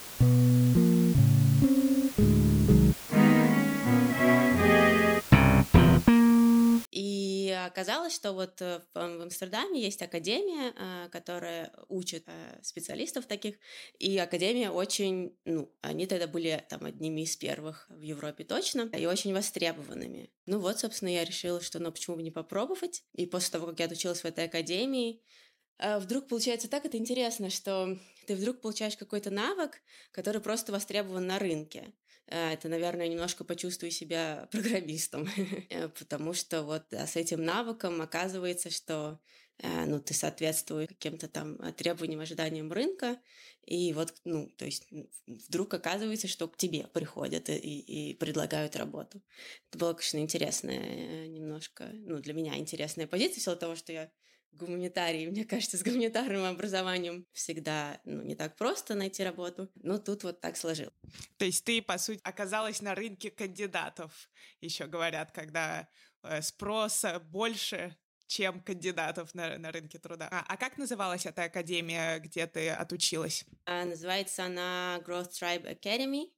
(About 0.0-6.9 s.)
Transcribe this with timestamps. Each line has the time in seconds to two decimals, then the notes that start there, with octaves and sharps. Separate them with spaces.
0.20 B2 B3
0.75 F3 A#3
1.15 A2 C#3
1.62 C4 C#4
2.18 D2 A2 G#3
2.68 C2 D#3 F#3 G#3
3.10 D#3 G3 G#3 A#3 B3 D#4
3.50 C#4
3.84 A#2 B3 C#4
4.14 B2 C#4 E5
4.57 F2 A3 B3 G4 G#4 D#5
5.32 C2 G2 C#3
5.74 D#1 E2 C3 F3
6.08 A#3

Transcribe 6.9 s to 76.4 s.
И оказалось, что вот в, в Амстердаме есть академия, э, которая учит э, специалистов таких, и академия очень, ну, они тогда были там одними из первых в Европе точно, и очень востребованными. Ну вот, собственно, я решила, что ну почему бы не попробовать. И после того, как я отучилась в этой академии, вдруг получается так, это интересно, что ты вдруг получаешь какой-то навык, который просто востребован на рынке. А, это, наверное, немножко почувствую себя программистом, э, потому что вот с этим навыком оказывается, что э, ну, ты соответствуешь каким-то там требованиям, ожиданиям рынка, и вот, ну, то есть вдруг оказывается, что к тебе приходят и, и предлагают работу. Это было, конечно, интересная э, немножко, ну, для меня интересная позиция, в силу того, что я гуманитарий. Мне кажется, с гуманитарным образованием всегда ну, не так просто найти работу. Но тут вот так сложилось. То есть ты, по сути, оказалась на рынке кандидатов, еще говорят, когда э, спроса больше, чем кандидатов на, на рынке труда. А, а как называлась эта академия, где ты отучилась? А, называется она Growth Tribe Academy.